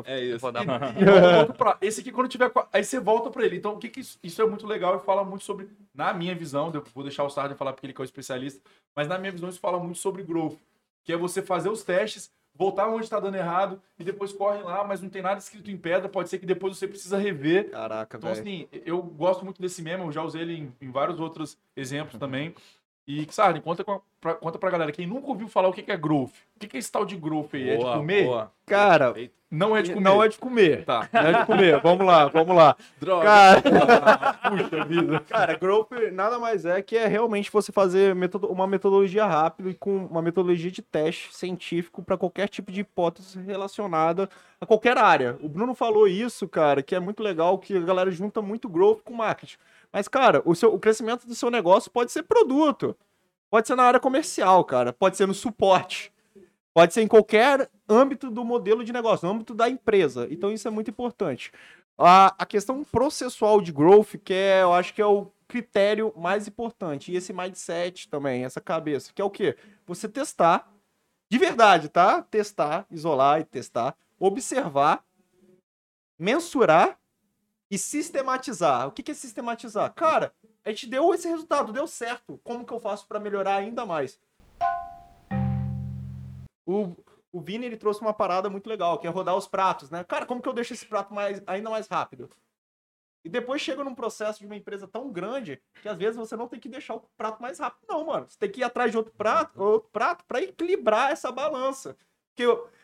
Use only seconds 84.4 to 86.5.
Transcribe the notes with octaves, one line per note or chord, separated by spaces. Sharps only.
F5 G5 C6 F#6
F2 C3 G3